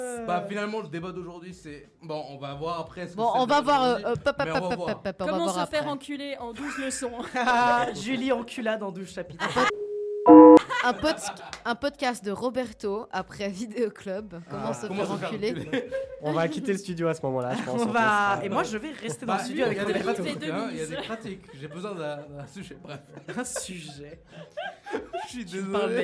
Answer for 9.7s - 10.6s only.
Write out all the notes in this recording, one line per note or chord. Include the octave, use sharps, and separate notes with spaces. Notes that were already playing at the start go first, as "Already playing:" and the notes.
Already playing: G#4
D#4 B4 F5 B5